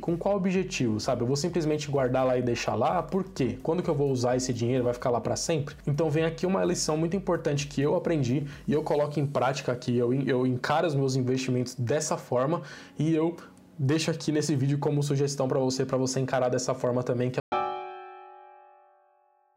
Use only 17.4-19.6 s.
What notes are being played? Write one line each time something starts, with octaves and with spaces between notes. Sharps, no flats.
F#4 D5 G5 G#5 D6 E6